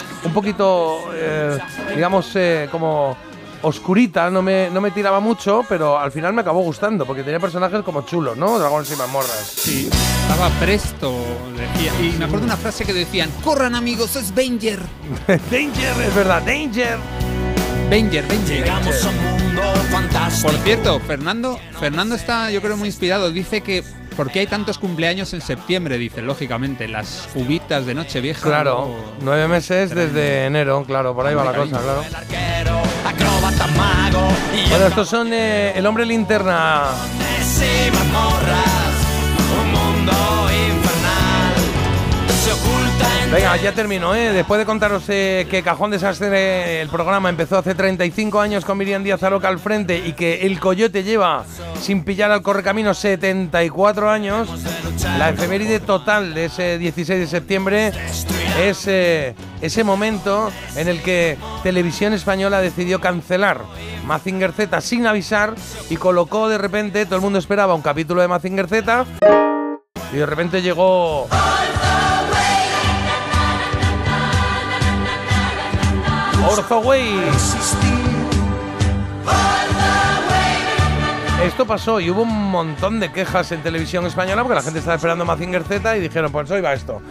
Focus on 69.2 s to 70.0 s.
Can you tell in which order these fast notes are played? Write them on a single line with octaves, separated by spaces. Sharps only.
D#5 G#4 D4 A#4